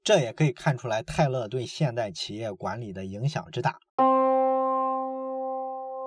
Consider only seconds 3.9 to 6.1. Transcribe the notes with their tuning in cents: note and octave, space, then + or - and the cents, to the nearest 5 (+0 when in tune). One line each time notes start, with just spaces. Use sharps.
C4 +10